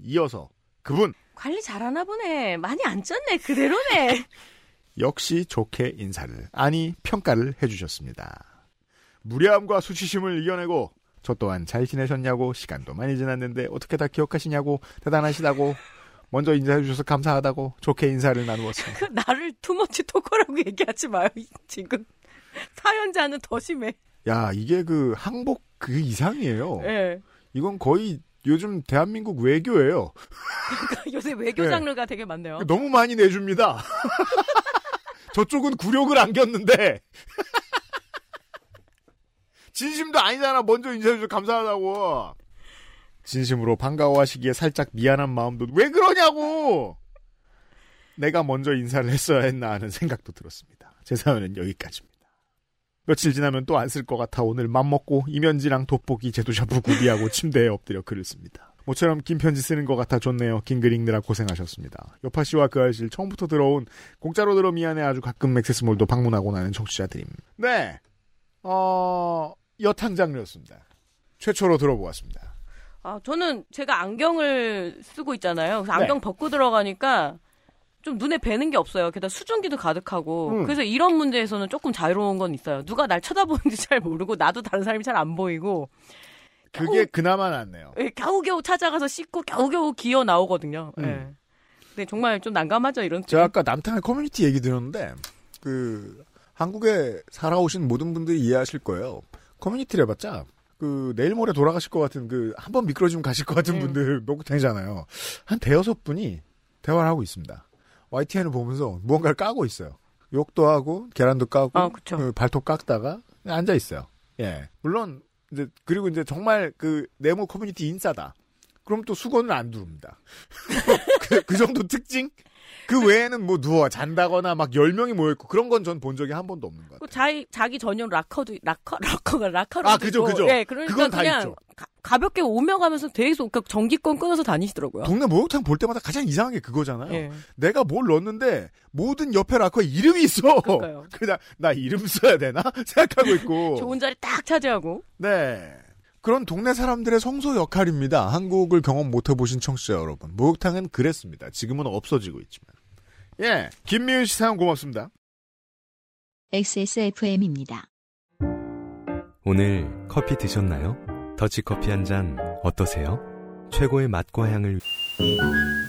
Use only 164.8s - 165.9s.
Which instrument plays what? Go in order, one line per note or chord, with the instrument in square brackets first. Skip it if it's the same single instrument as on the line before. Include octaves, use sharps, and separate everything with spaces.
[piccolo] F7
[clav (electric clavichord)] F2 G#2 [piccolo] F#7
[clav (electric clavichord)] D2 F#5 [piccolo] F#6
[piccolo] G#6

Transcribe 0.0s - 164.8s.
이어서 그분 관리 잘하나 보네. 많이 안 쪘네. 그대로네. 역시 좋게 인사를 아니 평가를 해주셨습니다. 무례함과 수치심을 이겨내고 저 또한 잘 지내셨냐고 시간도 많이 지났는데 어떻게 다 기억하시냐고 대단하시다고 먼저 인사해 주셔서 감사하다고 좋게 인사를 나누었습니다. 그 나를 투머치 토커라고 얘기하지 마요. 지금 사연자는 더 심해. 야 이게 그 항복 그 이상이에요. 예. 이건 거의 요즘 대한민국 외교예요. 그러니까 요새 외교 네. 장르가 되게 많네요. 너무 많이 내줍니다. 저쪽은 굴욕을 안겼는데 진심도 아니잖아. 먼저 인사해 주셔서 감사하다고. 진심으로 반가워하시기에 살짝 미안한 마음도 왜 그러냐고! 내가 먼저 인사를 했어야 했나 하는 생각도 들었습니다. 제 사연은 여기까지입니다. 며칠 지나면 또안쓸것 같아 오늘 맘먹고 이면지랑 돋보기 제도샤프 구비하고 침대에 엎드려 글을 씁니다. 모처럼 긴 편지 쓰는 것 같아 좋네요. 긴글 읽느라 고생하셨습니다. 요파 씨와 그 아실 처음부터 들어온 공짜로 들어 미안해 아주 가끔 맥세스몰도 방문하고 나는 청취자들임. 네. 어, 여탕 장르였습니다. 최초로 들어보았습니다. 아, 저는 제가 안경을 쓰고 있잖아요. 그래서 네. 안경 벗고 들어가니까 좀 눈에 뵈는 게 없어요. 게다가 수증기도 가득하고. 음. 그래서 이런 문제에서는 조금 자유로운 건 있어요. 누가 날 쳐다보는지 잘 모르고 나도 다른 사람이 잘안 보이고. 그게 그나마 낫네요. 예, 겨우겨우 찾아가서 씻고 겨우겨우 기어 나오거든요. 음. 예. 근데 정말 좀 난감하죠, 이런. 제가 아까 남탕의 커뮤니티 얘기 들었는데, 그, 한국에 살아오신 모든 분들이 이해하실 거예요. 커뮤니티를 해봤자, 그, 내일 모레 돌아가실 것 같은 그, 한번 미끄러지면 가실 것 같은 네. 분들 목욕탕이잖아요. 한 대여섯 분이 대화를 하고 있습니다. YTN을 보면서 무언가를 까고 있어요. 욕도 하고, 계란도 까고, 아. 그 발톱 깎다가, 앉아 있어요. 예. 물론, 이제, 그리고 이제 정말 그, 네모 커뮤니티 인싸다. 그럼 또 수건을 안 두릅니다. 그, 그 정도 특징? 그 외에는 뭐 누워 잔다거나 막 10명이 모여있고 그런 건전본 적이 한 번도 없는 것그 같아요. 자기, 자기 전용 락커도, 락커, 락커가 락커로. 아, 그죠, 그죠. 예, 그러니까 그건 다 그냥 있죠. 가, 볍게 오며 가면서 계속 그 전기권 끊어서 다니시더라고요. 동네 목욕탕 볼 때마다 가장 이상한 게 그거잖아요. 예. 내가 뭘 넣었는데 모든 옆에 락커에 이름이 있어. 그러니까요. 그냥 나 이름 써야 되나 생각하고 있고. 좋은 자리 딱 차지하고. 네. 그런 동네 사람들의 성소 역할입니다. 한국을 경험 못 해보신 청취자 여러분. 목욕탕은 그랬습니다. 지금은 없어지고 있지만. 예. 김미윤 씨 사연 고맙습니다. XSFM입니다. 오늘 커피 드셨나요? 더치커피 한잔 어떠세요? 최고의 맛과 향을